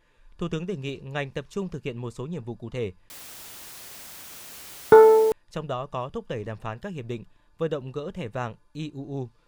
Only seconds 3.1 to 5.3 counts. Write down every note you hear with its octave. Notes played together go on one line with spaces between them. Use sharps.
A4